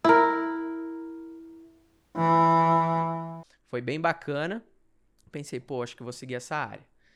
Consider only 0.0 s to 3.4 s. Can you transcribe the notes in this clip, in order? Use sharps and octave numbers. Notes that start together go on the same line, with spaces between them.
E4 A#4
E3